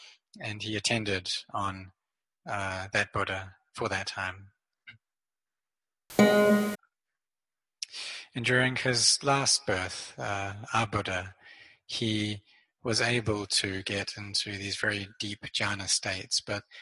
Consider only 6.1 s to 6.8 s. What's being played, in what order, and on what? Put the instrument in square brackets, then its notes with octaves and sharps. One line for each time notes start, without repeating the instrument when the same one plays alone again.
[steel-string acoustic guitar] G#3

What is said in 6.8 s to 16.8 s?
And during his last birth, uh, our Buddha, he was able to get into these very deep jhana states, but